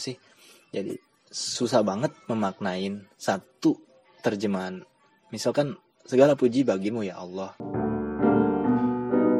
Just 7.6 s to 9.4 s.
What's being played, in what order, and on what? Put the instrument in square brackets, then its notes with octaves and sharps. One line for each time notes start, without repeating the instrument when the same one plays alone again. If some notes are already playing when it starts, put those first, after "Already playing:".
Already playing: [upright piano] D3 G3 A#3
D2
D3 G3 A#3
B2
G3 B3 D#4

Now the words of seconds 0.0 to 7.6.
sih? Jadi susah banget memaknain satu terjemahan. Misalkan segala puji bagimu ya Allah,